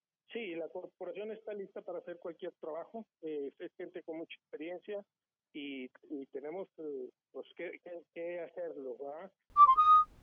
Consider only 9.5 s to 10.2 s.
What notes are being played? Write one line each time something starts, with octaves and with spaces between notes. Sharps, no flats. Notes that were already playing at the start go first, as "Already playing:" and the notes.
D6
C6
D#6